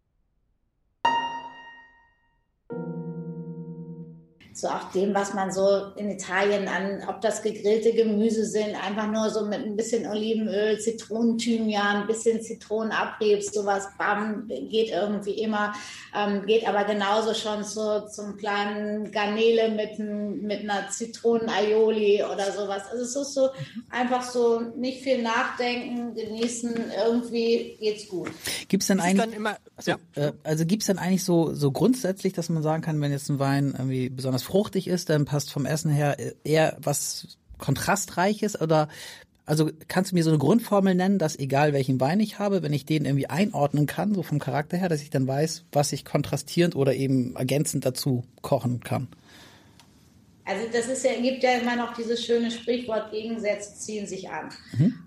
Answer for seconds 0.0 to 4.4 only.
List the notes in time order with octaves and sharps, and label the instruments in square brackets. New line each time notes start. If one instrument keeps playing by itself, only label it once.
[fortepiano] A#5
[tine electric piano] E3 F3 B3 E4 A#4